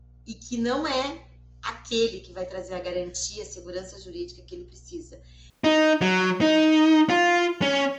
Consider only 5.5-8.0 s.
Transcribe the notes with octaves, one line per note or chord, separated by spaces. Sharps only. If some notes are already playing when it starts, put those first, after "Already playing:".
D#4
F#3
D#4
F4
C#4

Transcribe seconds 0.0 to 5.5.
E que não é aquele que vai trazer a garantia, a segurança jurídica que ele precisa.